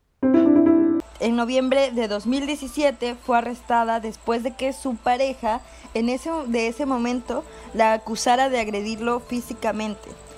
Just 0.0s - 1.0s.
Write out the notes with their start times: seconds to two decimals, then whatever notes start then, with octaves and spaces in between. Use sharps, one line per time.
0.23 C4
0.34 E4
0.45 D4
0.55 E4
0.66 E4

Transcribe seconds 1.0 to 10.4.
en noviembre de 2017 fue arrestada después de que su pareja en ese, de ese momento la acusara de agredirlo físicamente.